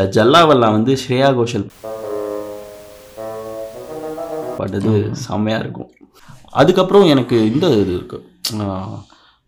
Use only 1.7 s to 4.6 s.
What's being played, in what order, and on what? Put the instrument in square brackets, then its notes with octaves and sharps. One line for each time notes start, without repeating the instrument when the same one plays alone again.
[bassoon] A2
G#2
A2
B2
D#3
D#3
E3
D#3
B2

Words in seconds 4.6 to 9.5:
பாடுறது செம்மையா இருக்கும். அதுக்கப்புறம் எனக்கு இந்த இது இருக்கு.